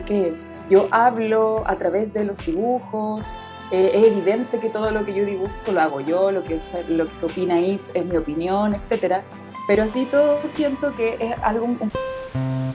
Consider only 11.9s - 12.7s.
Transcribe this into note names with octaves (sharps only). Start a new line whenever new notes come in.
C5
C3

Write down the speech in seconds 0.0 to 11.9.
qué. Yo hablo a través de los dibujos, eh, es evidente que todo lo que yo dibujo lo hago yo, lo que, lo que se opina ahí es mi opinión, etc. Pero así todo siento que es algo, un